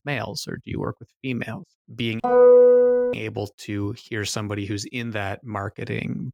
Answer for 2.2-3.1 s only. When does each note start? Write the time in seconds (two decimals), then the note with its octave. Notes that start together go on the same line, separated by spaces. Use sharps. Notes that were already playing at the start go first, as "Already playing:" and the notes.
2.24 B3